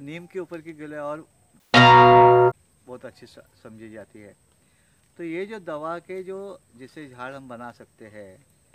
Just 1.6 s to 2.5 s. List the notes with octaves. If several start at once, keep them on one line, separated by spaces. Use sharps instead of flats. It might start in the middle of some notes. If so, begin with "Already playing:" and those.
B2 F5 A#5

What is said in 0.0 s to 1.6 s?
नीम के ऊपर की गिलोय और